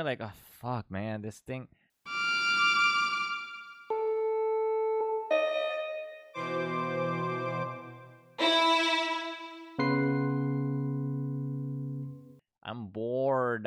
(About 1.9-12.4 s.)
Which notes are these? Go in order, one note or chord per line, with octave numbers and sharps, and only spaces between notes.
D6 F6
A4
D#5
B2 E3 C5 D6
E4
C#3 B3 B4 C6 C7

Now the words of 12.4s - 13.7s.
I'm bored.